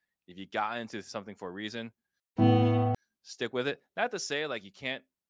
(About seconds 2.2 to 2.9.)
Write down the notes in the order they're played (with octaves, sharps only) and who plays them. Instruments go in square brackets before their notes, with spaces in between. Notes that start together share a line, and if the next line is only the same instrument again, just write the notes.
[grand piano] A2 [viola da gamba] B3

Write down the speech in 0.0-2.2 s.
if you got into something for a reason,